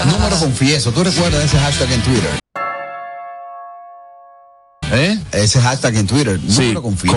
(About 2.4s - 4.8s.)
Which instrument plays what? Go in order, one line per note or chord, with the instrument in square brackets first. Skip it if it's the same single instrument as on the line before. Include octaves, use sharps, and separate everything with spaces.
[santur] C#5 A5 E6 [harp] F5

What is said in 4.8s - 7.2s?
¿Eh? Ese hashtag en Twitter. No sí, me lo confieso.